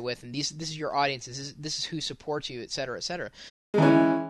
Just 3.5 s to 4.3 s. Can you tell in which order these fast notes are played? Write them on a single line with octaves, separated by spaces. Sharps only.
G#3 E3 C#4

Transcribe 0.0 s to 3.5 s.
with, and these this is your audience, this is this is who supports you, et cetera, et cetera.